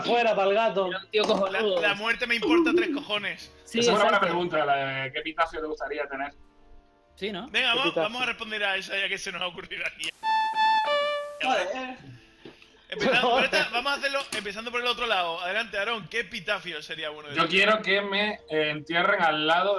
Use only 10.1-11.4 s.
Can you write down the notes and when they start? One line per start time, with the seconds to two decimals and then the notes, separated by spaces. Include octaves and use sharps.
10.24 A5
10.55 A5
10.87 D5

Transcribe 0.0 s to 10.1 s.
fuera para el gato. tío La, muerte me importa tres cojones. Sí, Esa es una buena pregunta, la de qué epitafio te gustaría tener. Sí, ¿no? Venga, vamos, a responder a esa ya que se nos ha ocurrido aquí.